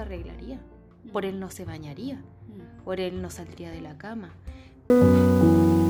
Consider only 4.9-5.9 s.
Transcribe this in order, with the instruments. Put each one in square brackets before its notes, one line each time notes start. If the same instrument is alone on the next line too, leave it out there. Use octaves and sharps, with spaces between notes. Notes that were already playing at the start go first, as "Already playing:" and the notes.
Already playing: [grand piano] B3 B4
F#2
E3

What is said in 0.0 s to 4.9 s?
arreglaría, por él no se bañaría, Mm. por él no saldría de la cama.